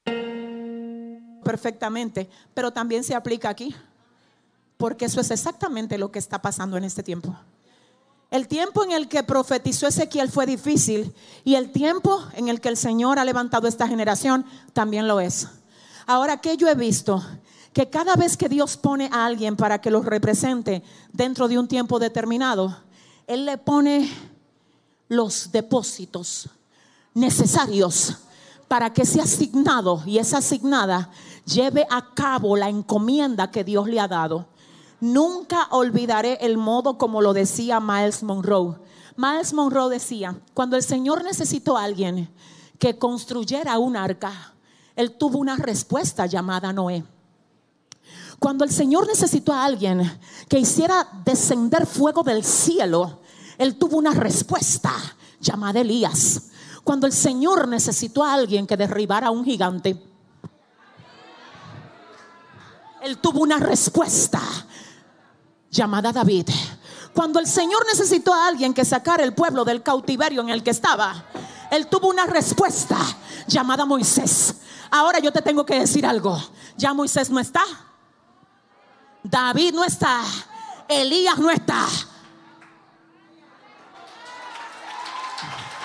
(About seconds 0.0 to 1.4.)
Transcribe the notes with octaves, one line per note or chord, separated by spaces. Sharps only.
A#3